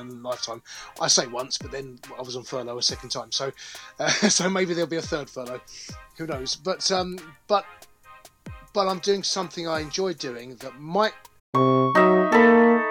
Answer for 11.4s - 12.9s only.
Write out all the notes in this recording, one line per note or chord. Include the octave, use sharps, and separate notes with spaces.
C3 C#6
F#3 D#4 E5
A#3 A4 B5